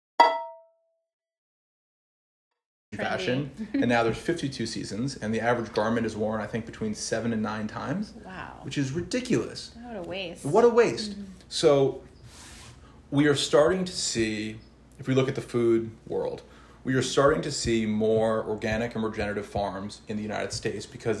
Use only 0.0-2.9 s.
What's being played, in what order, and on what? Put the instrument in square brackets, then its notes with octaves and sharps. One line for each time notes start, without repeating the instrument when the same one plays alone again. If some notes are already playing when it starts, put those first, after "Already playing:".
[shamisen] E5 A#5